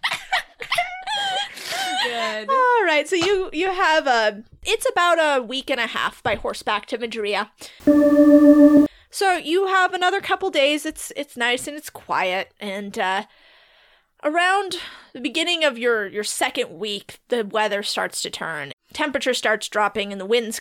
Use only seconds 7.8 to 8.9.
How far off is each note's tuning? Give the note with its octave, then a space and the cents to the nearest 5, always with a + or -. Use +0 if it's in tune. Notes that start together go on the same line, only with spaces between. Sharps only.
D4 +0 D5 +0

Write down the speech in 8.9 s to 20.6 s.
So you have another couple days. It's it's nice and it's quiet and uh around the beginning of your your second week, the weather starts to turn. Temperature starts dropping and the winds